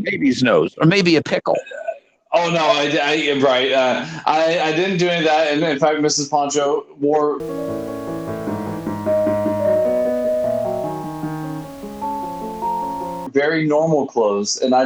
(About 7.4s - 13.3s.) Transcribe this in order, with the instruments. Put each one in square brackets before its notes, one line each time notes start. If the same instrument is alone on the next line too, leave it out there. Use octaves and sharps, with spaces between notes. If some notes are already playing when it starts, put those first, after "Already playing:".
Already playing: [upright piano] E3 [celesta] A#4
[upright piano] C#4
[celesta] D5
[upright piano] A2
C#4
E3
A2
G#2
E3
G#2
[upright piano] G#2 [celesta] D#5
[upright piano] G#2
G#2
[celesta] D5
[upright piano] F#3 [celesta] D#5
[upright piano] B3
[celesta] D#5
[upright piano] B3
[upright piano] B3 [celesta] D#5
[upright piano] A#2 [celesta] E5
[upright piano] F#3 [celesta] G5
[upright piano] D#3 [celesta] G#5
[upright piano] D#3
D#3
C#4
C#4
G#3
[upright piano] C#4 [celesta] A5
[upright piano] F3
A3
[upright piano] F3 [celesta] A#5
[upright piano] C#4
F3